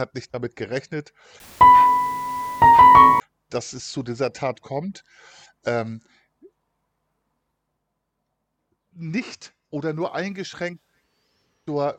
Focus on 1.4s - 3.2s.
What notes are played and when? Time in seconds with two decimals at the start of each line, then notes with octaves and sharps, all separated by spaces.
1.61 B5
2.62 A#5
2.79 B5
2.95 C#6